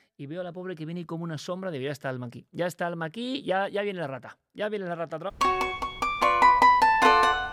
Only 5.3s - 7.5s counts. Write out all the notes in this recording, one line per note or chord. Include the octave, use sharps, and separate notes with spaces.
F#4 C#5 C#6
C#6
C#6
D6
F4 B4 D5 C#6
B5
B5
A5
F4 A4 D5 F#5
F#5